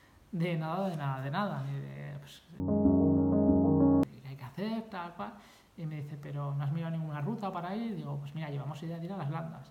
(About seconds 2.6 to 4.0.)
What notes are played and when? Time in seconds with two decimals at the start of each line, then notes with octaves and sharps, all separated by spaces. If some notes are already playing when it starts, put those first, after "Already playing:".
Already playing: F#2 D#3 C#4
2.68 G#3
2.85 F#2
3.00 D#3
3.17 C#4
3.32 G#3
3.48 F#2
3.64 D#3
3.80 C#4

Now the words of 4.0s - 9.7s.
qué hay que hacer, tal cual. Y me dice, pero no has mirado ninguna ruta para ir. Digo, pues mira, llevamos idea de ir a las Landas.